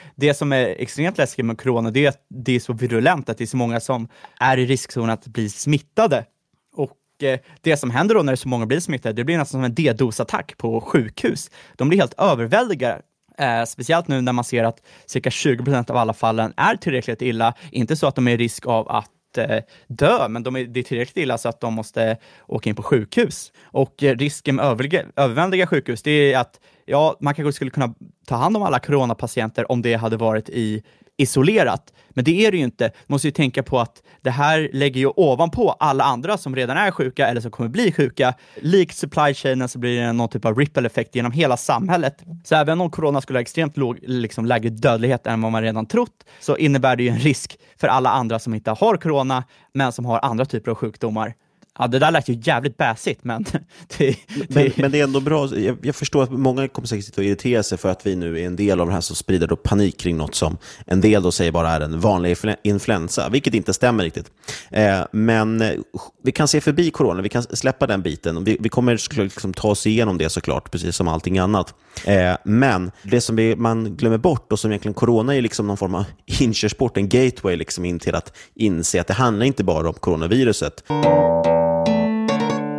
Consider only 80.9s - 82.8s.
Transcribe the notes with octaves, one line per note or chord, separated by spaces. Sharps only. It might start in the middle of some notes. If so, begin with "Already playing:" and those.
Already playing: D3 A#4
E2
E2
A3
D3 C#5
A#4
C#5